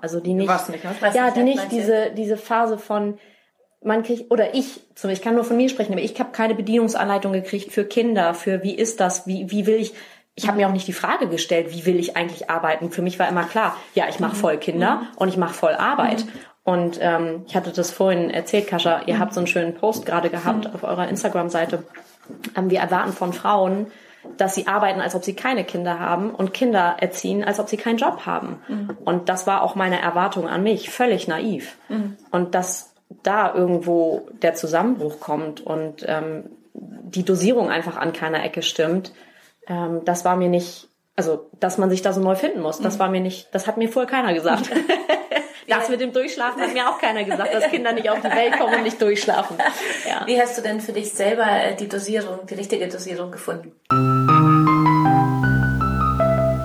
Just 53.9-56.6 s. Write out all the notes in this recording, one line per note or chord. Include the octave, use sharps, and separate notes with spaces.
C3 E6
D#3 D#6
D#3 C6
B5
C3 G5
C2 F#6
F#6
C2 E6
D#6
C2 E5
E5